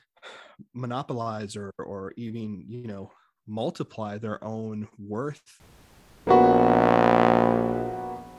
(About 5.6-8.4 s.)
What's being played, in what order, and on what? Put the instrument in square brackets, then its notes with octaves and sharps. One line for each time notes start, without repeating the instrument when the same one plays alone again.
[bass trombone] A#1 [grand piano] A#3 B3 F#4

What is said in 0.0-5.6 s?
monopolize or or even you know multiply their own worth